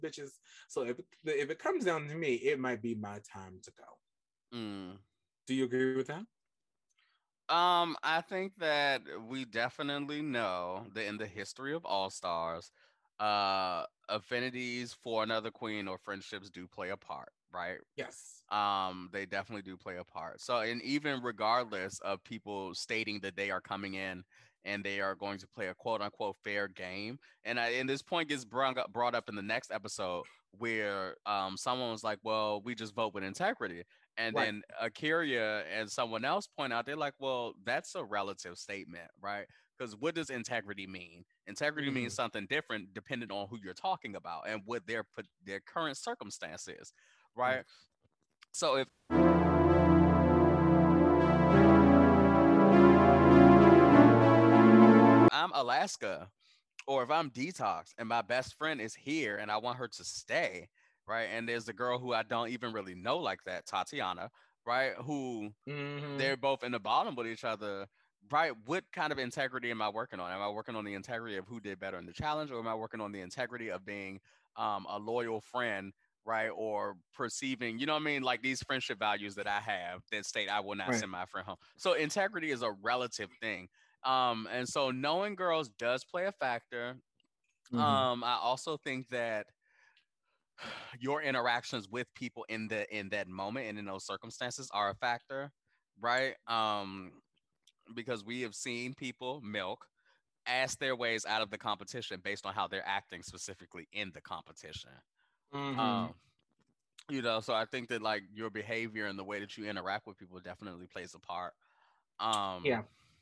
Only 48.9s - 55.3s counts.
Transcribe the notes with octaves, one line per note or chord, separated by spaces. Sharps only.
E2 D3 F3 E4
E4
E4
E2 C#3 G3 C#4 E4
F4
F4
E4
A#2 A3 C#4 D4
E4
F4
A4